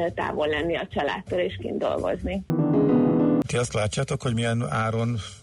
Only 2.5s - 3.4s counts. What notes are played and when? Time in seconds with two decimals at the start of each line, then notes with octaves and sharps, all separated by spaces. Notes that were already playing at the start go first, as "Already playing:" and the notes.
Already playing: D#3 E3 B3
2.59 D3 D4
2.73 C#3 G#3
2.89 B2 B3
3.05 B2 E3
3.20 D4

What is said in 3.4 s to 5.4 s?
Ti azt látjátok, hogy milyen áron